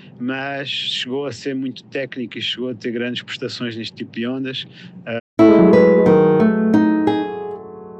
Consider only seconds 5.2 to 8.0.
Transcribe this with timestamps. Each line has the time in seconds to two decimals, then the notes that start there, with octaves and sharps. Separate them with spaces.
5.39 A3 E4
5.49 G#3
5.59 F#3
5.68 G#3
5.73 B4
5.98 G#3
6.06 D#3 F#3
6.40 A3
6.74 D#4
7.07 G#4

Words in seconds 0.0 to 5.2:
mas chegou a ser muito técnico e chegou a ter grandes prestações neste tipo de ondas.